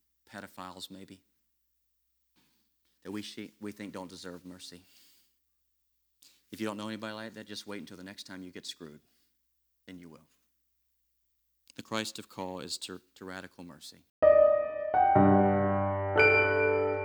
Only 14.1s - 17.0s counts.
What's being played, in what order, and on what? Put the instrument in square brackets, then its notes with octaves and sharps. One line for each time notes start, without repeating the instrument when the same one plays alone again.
[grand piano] D5 D#5
F#5 G5
[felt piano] G2
[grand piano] A4 F#6 D7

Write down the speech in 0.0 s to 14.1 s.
pedophiles maybe, that we, we think don't deserve mercy. If you don't know anybody like that, just wait until the next time you get screwed. Then you will. The Christ of call is to, to radical mercy.